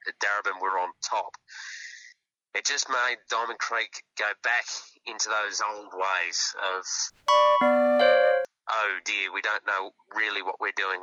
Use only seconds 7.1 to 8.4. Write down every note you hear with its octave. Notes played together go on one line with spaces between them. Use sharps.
D5 B5 C#6
B3 D5
C5 C#5 F5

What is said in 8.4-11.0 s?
oh dear, we don't know really what we're doing.